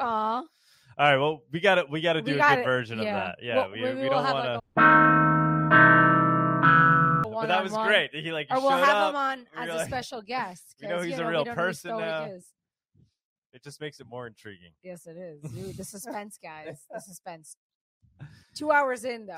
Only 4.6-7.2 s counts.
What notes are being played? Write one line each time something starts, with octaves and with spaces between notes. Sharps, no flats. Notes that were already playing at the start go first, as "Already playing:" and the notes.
D#2 D#3 A3 C4 D#4
C2 C3 E3 A3 D#4
D#2 C#3 E3